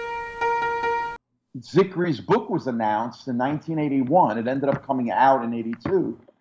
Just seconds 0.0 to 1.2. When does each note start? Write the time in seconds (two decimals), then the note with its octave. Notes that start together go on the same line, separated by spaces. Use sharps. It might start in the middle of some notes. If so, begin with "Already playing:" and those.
Already playing: A#4
0.41 A#4
0.62 A#4
0.83 A#4